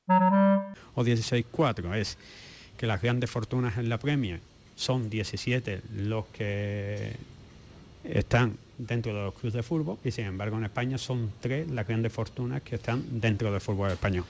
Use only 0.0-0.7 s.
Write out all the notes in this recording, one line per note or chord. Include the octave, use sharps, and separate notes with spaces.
F#3
F#3
G3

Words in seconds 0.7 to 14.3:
o 16-4? Es que las grandes fortunas en la Premier son 17 los que están dentro de los clubes de fútbol y sin embargo en España son tres las grandes fortunas que están dentro del fútbol español.